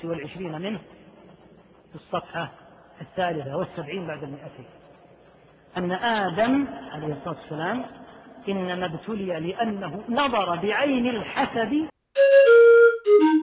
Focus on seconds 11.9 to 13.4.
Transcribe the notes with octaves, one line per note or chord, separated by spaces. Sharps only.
C#5
C#5
A#4
G#4
D#4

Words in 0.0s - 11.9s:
والعشرين منه في الصفحة الثالثة والسبعين بعد المئتين. أن آدم عليه الصلاة والسلام إنما ابتلي لأنه نظر بعين الحسد